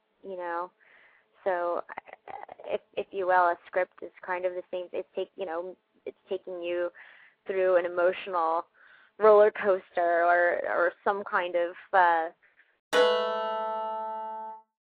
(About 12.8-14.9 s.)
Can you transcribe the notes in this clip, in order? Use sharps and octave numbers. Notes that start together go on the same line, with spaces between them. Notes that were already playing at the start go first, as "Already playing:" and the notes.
G#3 A3 B4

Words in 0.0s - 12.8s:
you know. So, uh, if if you will, a script is kind of the same. It's take you know, it's taking you through an emotional roller coaster or or some kind of uh